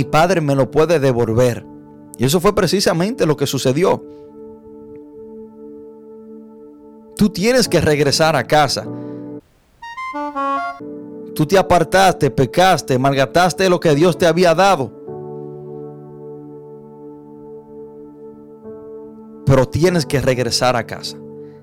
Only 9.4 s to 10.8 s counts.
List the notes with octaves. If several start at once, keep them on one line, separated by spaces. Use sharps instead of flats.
A#5
C6
D4
C#4
F5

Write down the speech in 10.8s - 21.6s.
Tú te apartaste, pecaste, malgataste lo que Dios te había dado. Pero tienes que regresar a casa